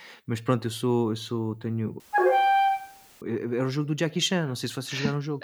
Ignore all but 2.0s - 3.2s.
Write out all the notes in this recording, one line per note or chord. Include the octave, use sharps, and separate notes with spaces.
G#5
F#4
C5
G5